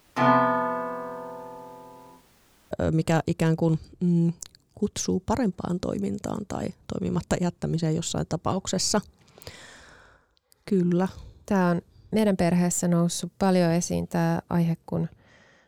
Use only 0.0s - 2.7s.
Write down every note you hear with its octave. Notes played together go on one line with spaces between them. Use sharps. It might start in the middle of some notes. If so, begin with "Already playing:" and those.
C3 F3 B3